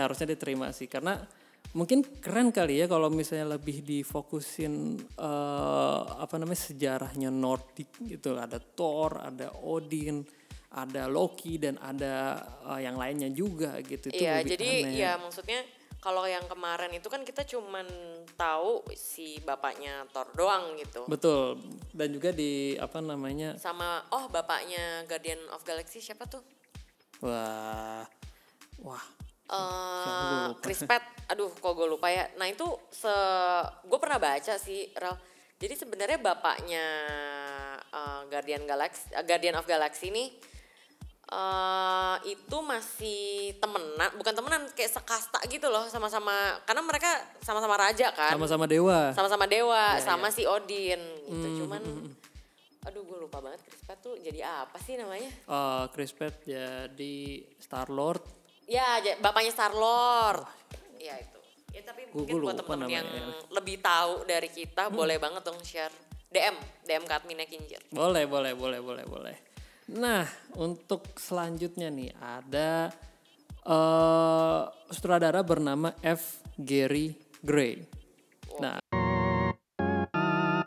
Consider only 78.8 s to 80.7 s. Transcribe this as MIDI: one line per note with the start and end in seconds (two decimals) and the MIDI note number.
78.93 79.51 40
78.93 79.51 46
78.93 79.51 54
78.93 79.51 73
78.93 79.51 82
78.93 79.51 84
79.79 80.04 42
79.79 80.04 56
79.79 80.04 61
79.79 80.04 65
79.79 80.04 80
80.14 80.62 51
80.14 80.62 54
80.14 80.62 64
80.14 80.62 81
80.14 80.62 87
80.14 80.62 89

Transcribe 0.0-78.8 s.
harusnya diterima sih karena mungkin keren kali ya kalau misalnya lebih difokusin eh, apa namanya sejarahnya Nordik gitu. Ada Thor, ada Odin, ada Loki dan ada eh, yang lainnya juga gitu. Itu Iya, jadi aneh. ya maksudnya kalau yang kemarin itu kan kita cuman tahu si bapaknya Thor doang gitu. betul. Dan juga di apa namanya? Sama oh bapaknya Guardian of Galaxy siapa tuh? Wah. Wah. eh Chris Pratt, aduh kok gue lupa ya. Nah itu se, gue pernah baca sih, Ral. Jadi sebenarnya bapaknya eh, Guardian Galaxy, eh, Guardian of Galaxy ini eh itu masih temenan, bukan temenan kayak sekasta gitu loh, sama-sama karena mereka sama-sama raja kan, Sama-sama dewa. sama-sama dewa, Iya, sama si Odin gitu. Cuman, aduh gue lupa banget Chris Pratt tuh jadi apa sih namanya? Eh, Chris Pratt jadi Star Lord. Ya, bapaknya Star Lord. Ya itu. Ya tapi Gua- mungkin gua buat teman-teman yang. Hmm. lebih tahu dari kita boleh banget dong share DM, DM ke adminnya Kinjer. Boleh, boleh, boleh, boleh, boleh. Nah, untuk selanjutnya nih ada eh sutradara bernama F. Gary Gray. Nah,